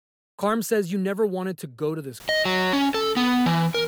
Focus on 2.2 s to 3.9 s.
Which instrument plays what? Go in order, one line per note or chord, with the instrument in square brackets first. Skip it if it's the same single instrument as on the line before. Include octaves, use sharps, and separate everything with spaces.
[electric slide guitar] D#5
F#3
C#4
A4
B3
E3
A#4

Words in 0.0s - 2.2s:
Carm says you never wanted to go to this